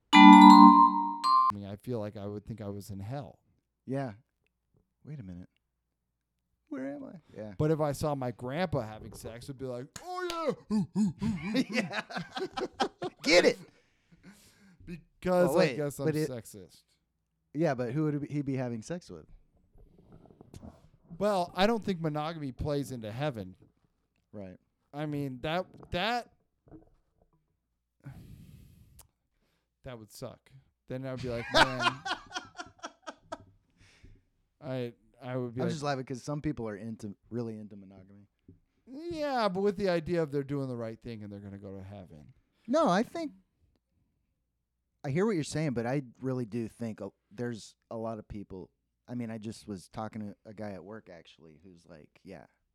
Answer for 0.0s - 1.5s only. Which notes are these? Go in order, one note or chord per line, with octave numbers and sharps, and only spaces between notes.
G3 A#3 D4 A5 B5
A#5
B5
A#5 C6
C6 D6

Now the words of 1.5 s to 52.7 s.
me, I feel like I would think I was in hell. Yeah. Wait a minute. Where am I? Yeah. But if I saw my grandpa having sex, I'd be like, "Oh yeah," yeah. Get it. because Oh, wait, I guess I'm it- sexist. Yeah, but who would he be having sex with? Well, I don't think monogamy plays into heaven. Right. I mean that that that would suck. Then I'd be like, man, I I would be I'm like, just laughing because some people are into really into monogamy. yeah, but with the idea of they're doing the right thing and they're gonna go to heaven. No, I think I hear what you're saying, but I really do think uh, there's a lot of people. I mean, I just was talking to a guy at work actually who's like, yeah,